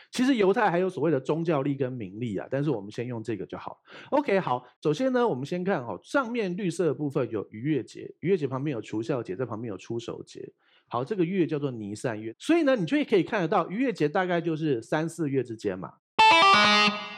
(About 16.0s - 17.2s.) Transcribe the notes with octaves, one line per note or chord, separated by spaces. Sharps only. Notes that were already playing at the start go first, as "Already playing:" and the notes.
A4
E4
G4
G#3
G#3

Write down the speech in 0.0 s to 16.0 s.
其实犹太还有所谓的宗教历跟民历啊，但是我们先用这个就好。OK，好，首先呢，我们先看哈，上面绿色的部分有逾越节，逾越节旁边有除酵节，在旁边有出手节。好，这个月叫做尼散月，所以呢，你就可以看得到逾越节大概就是三四月之间嘛。